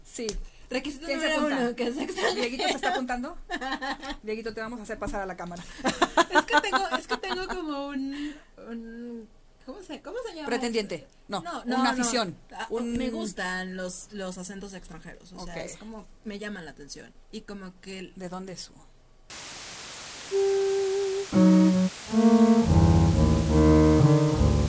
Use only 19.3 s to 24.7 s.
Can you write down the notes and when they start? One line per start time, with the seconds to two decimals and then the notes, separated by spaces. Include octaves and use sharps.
20.31 G4
21.33 F#3 D#4
22.10 A3 A#3
22.66 G1 E2
23.13 A1 D#2
23.47 D#2 D#3
24.02 D3 D#3
24.36 G#1 D2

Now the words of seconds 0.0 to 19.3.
sí. Requisito ¿Quién se número uno, que es extranjero. ¿Dieguito se está apuntando? Dieguito, te vamos a hacer pasar a la cámara. Es que tengo, es que tengo como un, un ¿cómo se, cómo se llama? Pretendiente. No, No, una no, no. afición. Ah, un- Me gustan los, los acentos extranjeros, o sea, es como, me llaman la atención. Y como que, ¿De dónde es su?